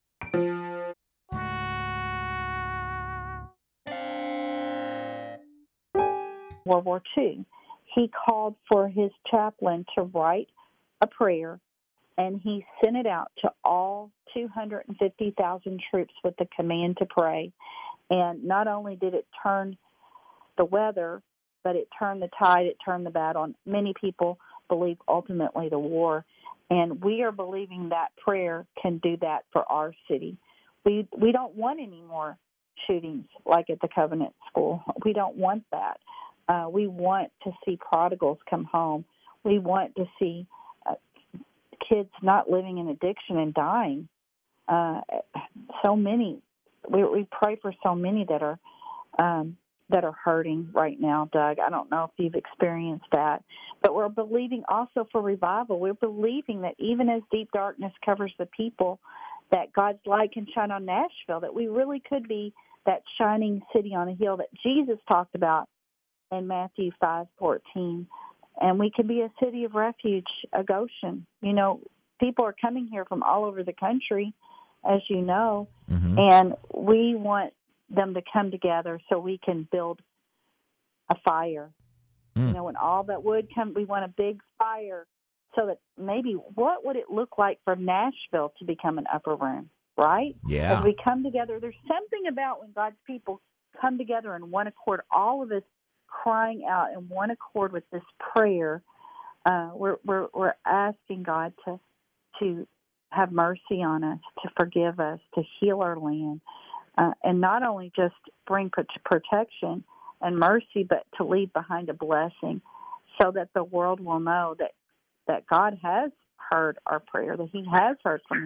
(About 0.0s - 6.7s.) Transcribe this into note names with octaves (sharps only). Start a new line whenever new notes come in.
D7
F3
C#2 G#2 A3 F#4
C4 D4 D5 F5
G4 G#5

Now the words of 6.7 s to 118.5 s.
World War II. He called for his chaplain to write a prayer and he sent it out to all 250,000 troops with the command to pray. And not only did it turn the weather, but it turned the tide, it turned the battle. And many people believe ultimately the war and we are believing that prayer can do that for our city. We we don't want any more shootings like at the Covenant School. We don't want that. Uh, we want to see prodigals come home. We want to see uh, kids not living in addiction and dying. Uh, so many. We, we pray for so many that are um, that are hurting right now, Doug. I don't know if you've experienced that, but we're believing also for revival. We're believing that even as deep darkness covers the people, that God's light can shine on Nashville, that we really could be that shining city on a hill that Jesus talked about in Matthew 5:14. And we can be a city of refuge, a Goshen. You know, people are coming here from all over the country, as you know, mm-hmm. and we want them to come together so we can build a fire. Mm. You know, when all that wood come, we want a big fire so that maybe what would it look like for Nashville to become an upper room, right? Yeah. As we come together, there's something about when God's people come together in one accord, all of us crying out in one accord with this prayer. Uh, we're, we're we're asking God to to have mercy on us, to forgive us, to heal our land, uh, and not only just bring protection and mercy, but to leave behind a blessing, so that the world will know that that God has heard our prayer, that He has heard from